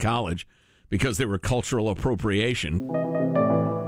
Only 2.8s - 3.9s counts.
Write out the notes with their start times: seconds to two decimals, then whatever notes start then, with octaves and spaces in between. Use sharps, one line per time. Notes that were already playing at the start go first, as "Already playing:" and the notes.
Already playing: C3
2.89 E3
2.94 D#5
3.04 E3
3.15 D#5
3.20 C3
3.35 A2 D5
3.50 E3
3.66 E3